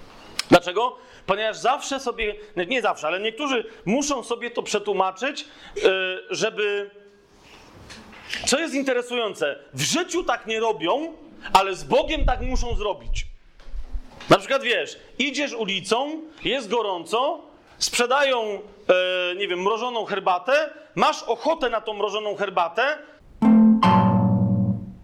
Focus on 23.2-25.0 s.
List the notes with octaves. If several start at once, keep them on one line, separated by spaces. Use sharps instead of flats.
A3 C4
G2 A#2 F#3 A5 C6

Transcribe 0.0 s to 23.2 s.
Dlaczego? Ponieważ zawsze sobie, nie zawsze, ale niektórzy muszą sobie to przetłumaczyć, y, żeby co jest interesujące, w życiu tak nie robią, ale z Bogiem tak muszą zrobić. Na przykład wiesz, idziesz ulicą, jest gorąco, sprzedają, e, nie wiem, mrożoną herbatę, masz ochotę na tą mrożoną herbatę